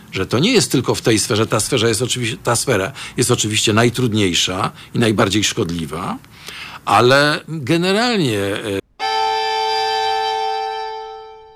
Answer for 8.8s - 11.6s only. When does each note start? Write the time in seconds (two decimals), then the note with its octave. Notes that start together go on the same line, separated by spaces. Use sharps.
9.00 A4 G5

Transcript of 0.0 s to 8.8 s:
Że to nie jest tylko w tej sferze, ta sfera jest oczywiście, ta sfera jest oczywiście najtrudniejsza i najbardziej szkodliwa, ale generalnie e,